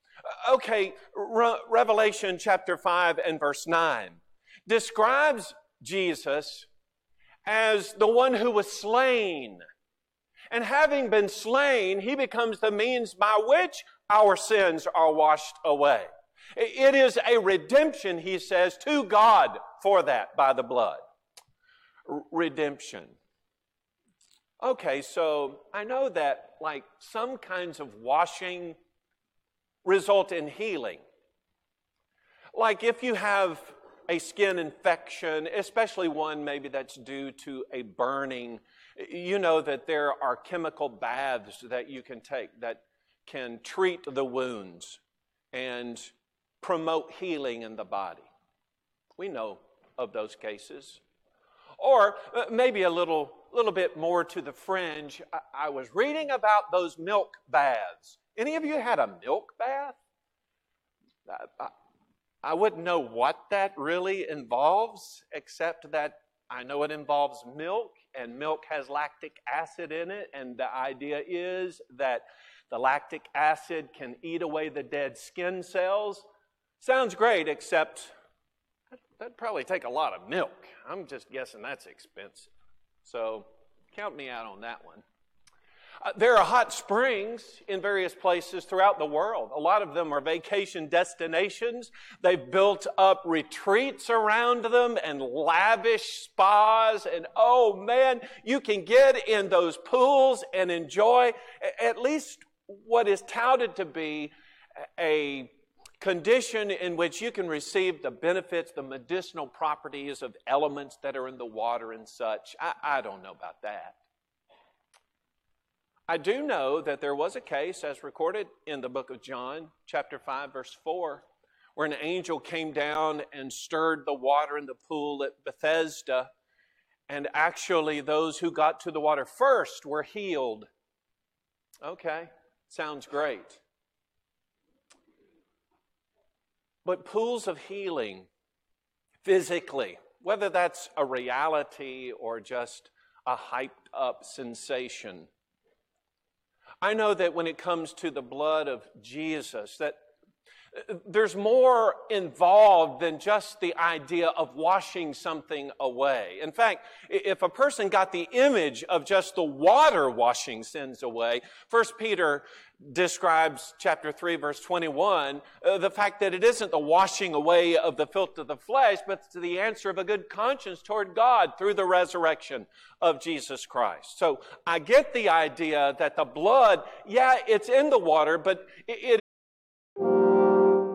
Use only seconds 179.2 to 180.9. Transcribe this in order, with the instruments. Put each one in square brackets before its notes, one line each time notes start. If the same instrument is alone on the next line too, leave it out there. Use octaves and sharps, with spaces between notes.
[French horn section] G#2 F3 G3 A#3 G4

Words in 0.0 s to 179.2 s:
Okay, Re- Revelation chapter 5 and verse 9 describes Jesus as the one who was slain. And having been slain, he becomes the means by which our sins are washed away. It is a redemption, he says, to God for that by the blood. Redemption. Okay, so I know that like some kinds of washing result in healing. Like if you have a skin infection, especially one maybe that's due to a burning, you know that there are chemical baths that you can take that can treat the wounds and promote healing in the body. We know of those cases. Or uh, maybe a little, little bit more to the fringe. I, was reading about those milk baths. Any of you had a milk bath? I wouldn't know what that really involves, except that I know it involves milk, and milk has lactic acid in it, and the idea is that the lactic acid can eat away the dead skin cells. Sounds great, except that'd probably take a lot of milk. I'm just guessing that's expensive. So count me out on that one. Uh, there are hot springs in various places throughout the world. A lot of them are vacation destinations. They've built up retreats around them and lavish spas. And oh man, you can get in those pools and enjoy at least what is touted to be a condition in which you can receive the benefits, the medicinal properties of elements that are in the water and such. I, I don't know about that. I do know that there was a case, as recorded in the book of John, chapter 5, verse 4, where an angel came down and stirred the water in the pool at Bethesda. And actually, those who got to the water first were healed. Okay, sounds great. But pools of healing, physically, whether that's a reality or just a hyped up sensation, I know that when it comes to the blood of Jesus, that uh, there's more involved than just the idea of washing something away. In fact, if a person got the image of just the water washing sins away, First Peter describes chapter 3 verse 21 uh, the fact that it isn't the washing away of the filth of the flesh but it's the answer of a good conscience toward god through the resurrection of jesus christ. So i get the idea that the blood yeah it's in the water but it